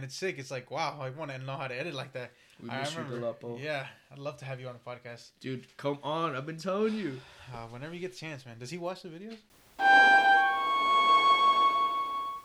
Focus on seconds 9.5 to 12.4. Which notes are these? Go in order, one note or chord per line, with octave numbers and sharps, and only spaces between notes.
G5
C#6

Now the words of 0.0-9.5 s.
It's sick. It's like, wow, I want to know how to edit like that. we I miss you, remember. Delapo. Yeah, I'd love to have you on the podcast. Dude, come on! I've been telling you. Uh, whenever you get the chance, man. Does he watch the videos?